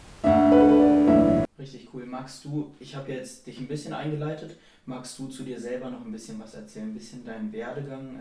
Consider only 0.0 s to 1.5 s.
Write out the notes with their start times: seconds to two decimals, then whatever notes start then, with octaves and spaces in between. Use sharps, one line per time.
0.24 D2 D3 E5
0.52 B4
0.60 A4
0.69 B4
0.79 D5
1.07 B1 A2 E3 E5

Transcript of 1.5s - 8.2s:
Richtig cool. Magst du, ich habe jetzt dich ein bisschen eingeleitet, magst du zu dir selber noch ein bisschen was erzählen, ein bisschen deinen Werdegang mhm.